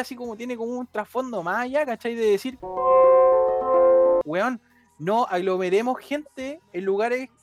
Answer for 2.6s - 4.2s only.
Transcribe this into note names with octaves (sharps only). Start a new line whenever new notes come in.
F#3
C5
G4
F#4
A4
D#5
C4
F4
A4
D4